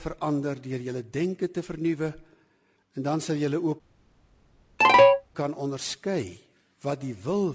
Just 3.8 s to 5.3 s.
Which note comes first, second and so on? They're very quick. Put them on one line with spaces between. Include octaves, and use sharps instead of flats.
A5 C6 G5 B5 C#5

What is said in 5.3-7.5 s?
kan onderskei wat die wil